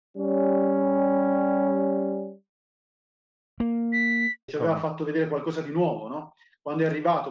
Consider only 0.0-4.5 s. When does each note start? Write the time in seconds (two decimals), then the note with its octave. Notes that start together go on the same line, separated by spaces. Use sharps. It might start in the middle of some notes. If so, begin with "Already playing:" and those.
0.17 G3 C#4
3.60 A#3
3.93 B6